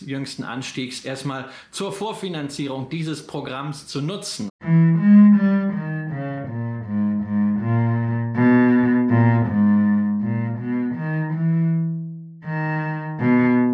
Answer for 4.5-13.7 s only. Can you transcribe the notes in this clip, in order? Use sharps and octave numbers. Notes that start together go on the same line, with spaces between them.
E3
G#3
G3
D#3
C#3
A#2
G#2
G#2
A#2
B2
A#2
G#2
A#2
B2
D#3
E3
D#3
B2